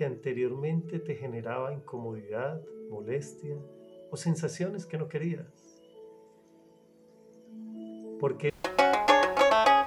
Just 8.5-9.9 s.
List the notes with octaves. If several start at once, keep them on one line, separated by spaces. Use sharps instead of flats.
F#3
C#4 F#4
G#3
D4 G#4 C#5
F#3
C#4 G#4 C#5
A3
C#4 G#4